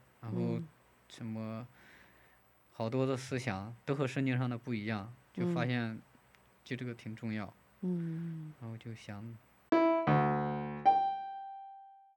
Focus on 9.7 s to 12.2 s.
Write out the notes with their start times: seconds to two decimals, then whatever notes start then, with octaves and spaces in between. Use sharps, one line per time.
9.72 E4
10.07 D2
10.86 G5